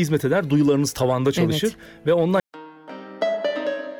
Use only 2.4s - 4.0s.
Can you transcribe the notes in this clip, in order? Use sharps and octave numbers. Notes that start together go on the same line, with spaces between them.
D#3
G3 C4 D#4
G#3 E5
D5
C4 D#4
C#5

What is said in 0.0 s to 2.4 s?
hizmet eder. Duyularınız tavanda çalışır. Evet. Ve ondan